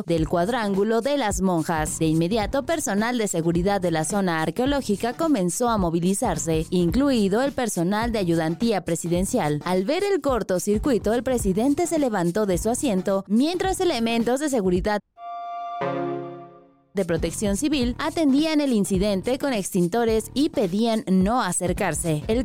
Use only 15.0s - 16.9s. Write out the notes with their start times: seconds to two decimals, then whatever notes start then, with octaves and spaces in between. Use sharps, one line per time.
15.18 F5 D6
15.81 C#3 F3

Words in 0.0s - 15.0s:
del cuadrángulo de las monjas. De inmediato, personal de seguridad de la zona arqueológica comenzó a movilizarse, incluido el personal de ayudantía presidencial. Al ver el cortocircuito, el presidente se levantó de su asiento mientras elementos de seguridad